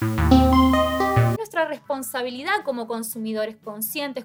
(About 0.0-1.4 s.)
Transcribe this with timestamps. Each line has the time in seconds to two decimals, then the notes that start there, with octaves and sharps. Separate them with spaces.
0.02 A2
0.18 D#2
0.31 C4
0.53 C6
0.73 D#5
1.00 G4
1.16 A#2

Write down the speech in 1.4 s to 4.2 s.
nuestra responsabilidad como consumidores conscientes,